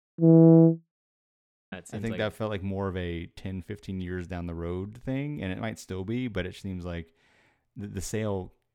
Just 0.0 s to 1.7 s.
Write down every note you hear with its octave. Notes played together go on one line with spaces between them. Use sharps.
E3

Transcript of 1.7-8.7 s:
to. It I think like... that felt like more of a 10, 15 years down the road thing, and it might still be, but it seems like the, the sale